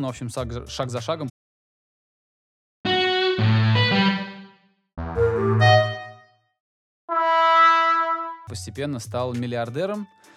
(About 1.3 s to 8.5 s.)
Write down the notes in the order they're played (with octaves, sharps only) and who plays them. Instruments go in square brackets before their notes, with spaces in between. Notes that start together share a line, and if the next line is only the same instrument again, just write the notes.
[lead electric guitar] F#4
A2
B4
G3
[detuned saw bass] E2
[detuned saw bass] A2 [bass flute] A#4
[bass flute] G4
[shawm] D#5 [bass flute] F#5
[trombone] E4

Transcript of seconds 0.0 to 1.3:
но, в общем, шаг, за- шаг за шагом